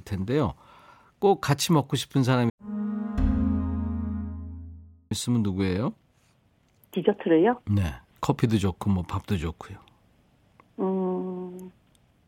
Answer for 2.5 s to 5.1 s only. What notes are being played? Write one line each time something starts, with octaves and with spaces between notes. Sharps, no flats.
G#3 A#3
E2 C4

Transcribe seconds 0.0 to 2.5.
텐데요. 꼭 같이 먹고 싶은 사람